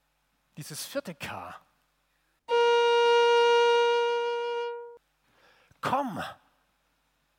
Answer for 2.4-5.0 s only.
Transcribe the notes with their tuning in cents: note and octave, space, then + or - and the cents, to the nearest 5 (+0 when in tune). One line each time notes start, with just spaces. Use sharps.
A#4 +25